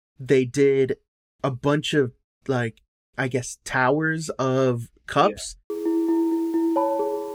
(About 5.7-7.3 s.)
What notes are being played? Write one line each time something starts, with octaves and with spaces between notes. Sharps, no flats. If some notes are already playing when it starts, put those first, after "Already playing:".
Already playing: E4 G#4
E4
E4
E4
E4
C#5 A5 B5
G#4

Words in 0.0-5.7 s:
they did a bunch of like I guess towers of cups.